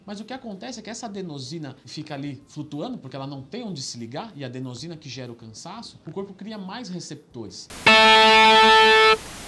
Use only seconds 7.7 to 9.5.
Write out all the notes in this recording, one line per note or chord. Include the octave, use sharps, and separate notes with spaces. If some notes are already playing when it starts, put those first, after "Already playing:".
A4 E5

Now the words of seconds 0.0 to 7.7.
Mas o que acontece é que essa adenosina fica ali flutuando, porque ela não tem onde se ligar, e a adenosina que gera o cansaço, o corpo cria mais receptores.